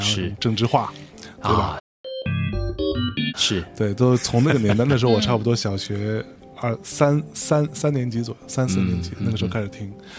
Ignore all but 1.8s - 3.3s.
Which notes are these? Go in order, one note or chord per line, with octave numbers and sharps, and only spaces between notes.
C5
G2 C3 E3 G#3
G1 G2 F4
C#2 D#4 G4 C#5
G2 A#2 B3
D3 G#3 A#3 C4 C#4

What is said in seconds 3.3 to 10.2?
是对，都从那个年代那时候，我差不多小学二三三三年级左右，三四年级那个时候开始听，